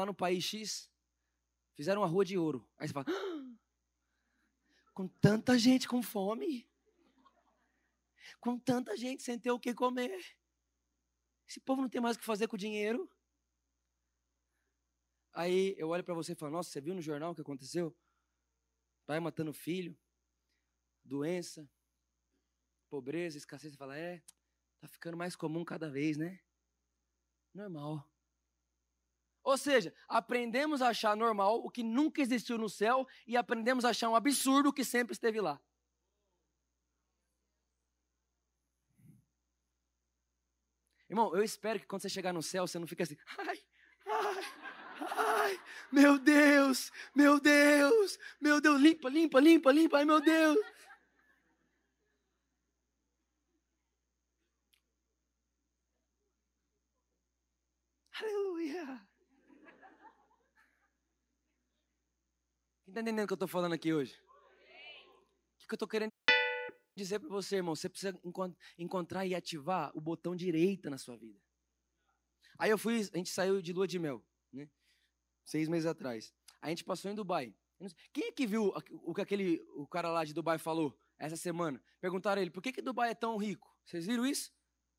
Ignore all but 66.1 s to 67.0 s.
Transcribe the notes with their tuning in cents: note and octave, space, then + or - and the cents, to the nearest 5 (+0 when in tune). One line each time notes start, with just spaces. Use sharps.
B4 +0 D5 +0 A5 -15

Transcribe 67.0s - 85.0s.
dizer para você, irmão? Você precisa encontrar e ativar o botão direita na sua vida. Aí eu fui, a gente saiu de lua de mel, né? Seis meses atrás. A gente passou em Dubai. Quem é que viu o que aquele o cara lá de Dubai falou essa semana? Perguntaram ele, por que, que Dubai é tão rico? Vocês viram isso?